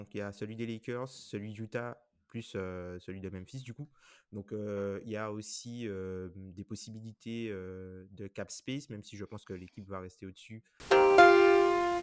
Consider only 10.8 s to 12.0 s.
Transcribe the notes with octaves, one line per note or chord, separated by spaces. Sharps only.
D#3 A#3 C4 G4
F4 F5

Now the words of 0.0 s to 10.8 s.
Donc, il y a celui des Lakers, celui d'Utah plus celui de Memphis du coup. Donc il y a aussi des possibilités de cap space, même si je pense que l'équipe va rester au-dessus